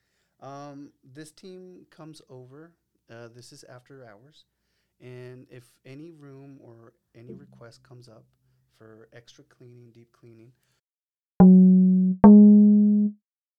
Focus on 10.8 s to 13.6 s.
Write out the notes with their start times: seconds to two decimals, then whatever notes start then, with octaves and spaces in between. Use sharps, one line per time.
11.40 F#3
12.24 G#3